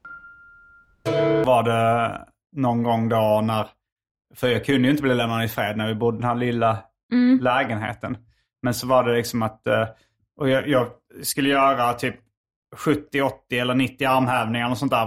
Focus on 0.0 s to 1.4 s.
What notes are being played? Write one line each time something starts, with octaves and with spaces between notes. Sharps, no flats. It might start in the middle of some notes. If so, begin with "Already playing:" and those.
F6
D3 E4 A#4 B4 E5